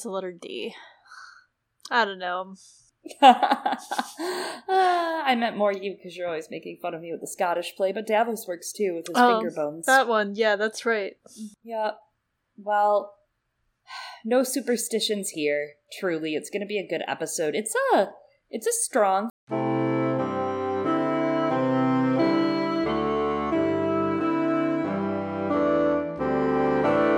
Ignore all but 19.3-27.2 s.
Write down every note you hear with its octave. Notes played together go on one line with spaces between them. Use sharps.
C3 A3 C4 E4
G2 G3 C4
D3 C4 E4
C3 E3 C4
D3 G3 E4
D2 D3 A3
G2 D3 G3 E4
D3 C4 E4
G2 E3 G3
E2 E3 A3 D4
D2 D3 G3 C4
A2 E3 A3 D4